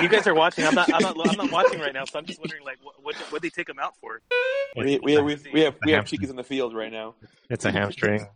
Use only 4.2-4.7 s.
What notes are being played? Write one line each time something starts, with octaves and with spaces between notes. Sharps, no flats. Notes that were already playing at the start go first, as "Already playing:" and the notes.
B4
C5
C#5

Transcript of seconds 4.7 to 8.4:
we, we, we, we have we have Cheekies in the field right now. It's a hamstring.